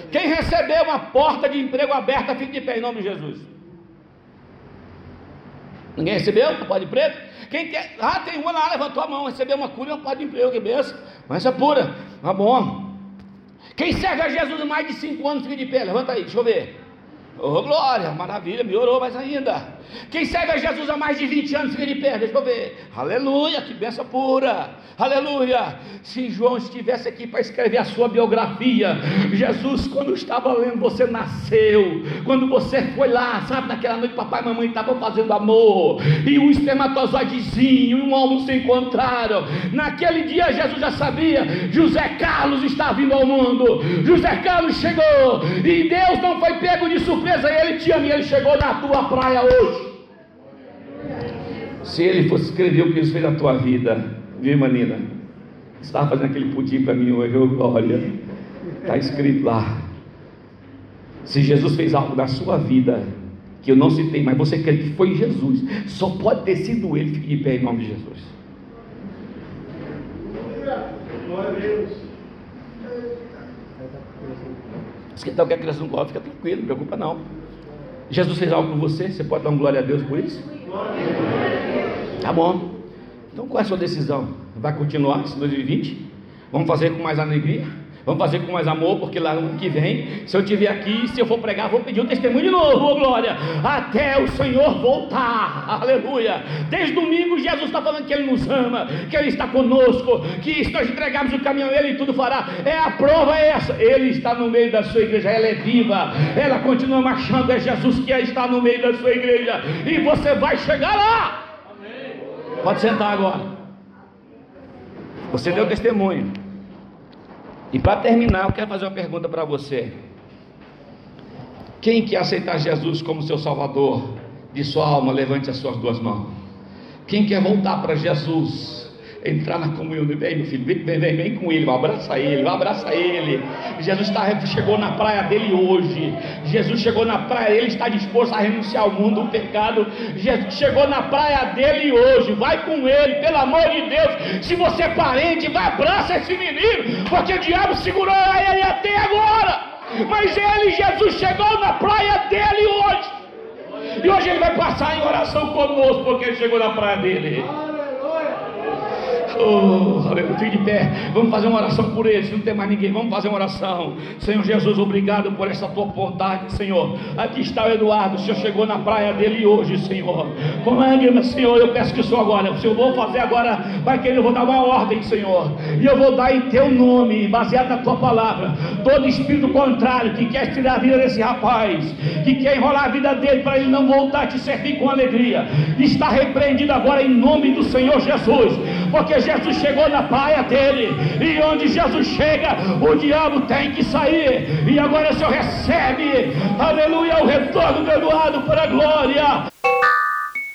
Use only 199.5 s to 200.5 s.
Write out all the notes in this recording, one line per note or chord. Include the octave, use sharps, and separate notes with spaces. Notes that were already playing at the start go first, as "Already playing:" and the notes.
B4 C5 G5 C#6 C#7 E7
D6 D#6 F#6 G6 A6 A#6
C#7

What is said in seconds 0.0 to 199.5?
Quem recebeu uma porta de emprego aberta, fique de pé em nome de Jesus. Ninguém recebeu uma porta de emprego? Quem quer? Ah, tem uma lá, levantou a mão, recebeu uma cura uma porta de emprego, que benção. Mas é pura, tá bom. Quem serve a Jesus mais de cinco anos, fique de pé, levanta aí, deixa eu ver. Oh, glória, maravilha, melhorou mais ainda. Quem segue a Jesus há mais de 20 anos, fica de pé, deixa eu ver. Aleluia, que benção pura. Aleluia. Se João estivesse aqui para escrever a sua biografia, Jesus, quando estava lendo, você nasceu. Quando você foi lá, sabe, naquela noite, papai e mamãe estavam fazendo amor, e um espermatozoidezinho e um óvulo se encontraram. Naquele dia, Jesus já sabia: José Carlos está vindo ao mundo. José Carlos chegou, e Deus não foi pego de surpresa, ele te ama, ele chegou na tua praia hoje. Se ele fosse escrever o que ele fez na tua vida, viu, Manina? Estava fazendo aquele pudim para mim hoje, glória. Está escrito lá. Se Jesus fez algo na sua vida, que eu não citei, mas você crê que foi Jesus, só pode ter sido ele, fique de pé em nome de Jesus. Glória a Deus. Se então quer que a criança não gosta, fica tranquilo, não preocupa não. Jesus fez algo com você, você pode dar um glória a Deus por isso? Tá bom. Então qual é a sua decisão? Vai continuar esse 2020? Vamos fazer com mais alegria? Vamos fazer com mais amor, porque lá no ano que vem, se eu estiver aqui, se eu for pregar, vou pedir um testemunho de novo, oh glória, até o Senhor voltar, aleluia. Desde domingo, Jesus está falando que Ele nos ama, que Ele está conosco, que se nós entregarmos o caminho Ele, tudo fará. É a prova é essa, Ele está no meio da sua igreja, ela é viva, ela continua marchando, é Jesus que está no meio da sua igreja, e você vai chegar lá. Pode sentar agora. Você deu testemunho. E para terminar, eu quero fazer uma pergunta para você. Quem quer aceitar Jesus como seu Salvador de sua alma, levante as suas duas mãos. Quem quer voltar para Jesus, entrar na comunhão, vem meu filho, vem, vem, vem, com ele, abraça ele, abraça ele. Jesus está, chegou na praia dele hoje. Jesus chegou na praia, ele está disposto a renunciar ao mundo, o pecado. Jesus chegou na praia dele hoje. Vai com ele, pelo amor de Deus. Se você é parente, vai abraça esse menino, porque o diabo segurou ele até agora. Mas ele, Jesus, chegou na praia dele hoje. E hoje ele vai passar em oração conosco, porque ele chegou na praia dele. Oh, aleluia, fique de pé. Vamos fazer uma oração por eles. Não tem mais ninguém. Vamos fazer uma oração. Senhor Jesus, obrigado por essa tua bondade, Senhor. Aqui está o Eduardo. O Senhor chegou na praia dele hoje, Senhor. Com lágrimas, Senhor, eu peço que o Senhor agora. O Senhor vou fazer agora. Vai querer, eu vou dar uma ordem, Senhor. E eu vou dar em teu nome, baseado na tua palavra. Todo espírito contrário que quer tirar a vida desse rapaz, que quer enrolar a vida dele para ele não voltar a te servir com alegria, está repreendido agora em nome do Senhor Jesus. Porque Jesus chegou na praia dele, e onde Jesus chega, o diabo tem que sair. E agora o Senhor recebe, aleluia, o retorno do Eduardo para a glória